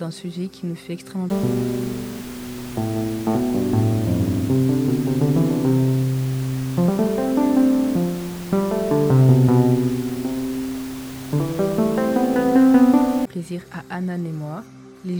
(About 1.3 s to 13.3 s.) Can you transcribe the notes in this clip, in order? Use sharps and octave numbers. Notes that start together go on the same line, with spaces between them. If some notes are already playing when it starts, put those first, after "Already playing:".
Already playing: G3 A3
B2
A2
A2
A2
B2
G2
A2
F2
G2
C3
D3
B2
C3
D3
E3
D3
C3
F3
G3
A3
C4
D4
C4
F3
G3
A3
D3
C3
B2
B2
C3
D3
E3
G3
A3
C4
B3
B3
C4
B3
D4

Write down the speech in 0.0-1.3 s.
d'un sujet qui nous fait extrêmement